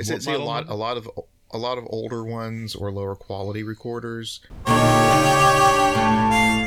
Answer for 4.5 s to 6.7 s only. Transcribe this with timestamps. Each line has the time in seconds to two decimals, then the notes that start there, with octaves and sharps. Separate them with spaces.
4.67 A#2 D3 D#4 G4 C#5
5.11 C#3 D#4 D5
5.67 D4
5.95 A2
6.31 F5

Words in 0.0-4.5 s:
see, see a lot, a lot of a lot of older ones or lower quality recorders